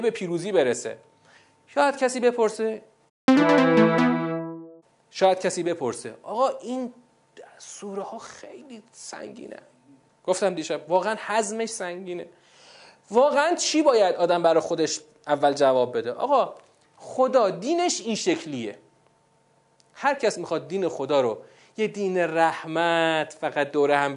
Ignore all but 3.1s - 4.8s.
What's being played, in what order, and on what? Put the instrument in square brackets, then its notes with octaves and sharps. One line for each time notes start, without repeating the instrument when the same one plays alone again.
[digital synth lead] C4
[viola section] E3 E4 [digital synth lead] D4
[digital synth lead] D4
C4
A3
B3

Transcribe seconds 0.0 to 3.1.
به پیروزی برسه. شاید کسی بپرسه